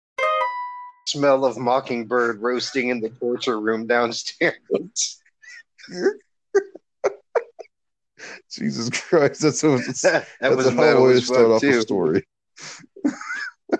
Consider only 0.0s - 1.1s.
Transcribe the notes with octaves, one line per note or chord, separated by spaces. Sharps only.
C5 D#5
B5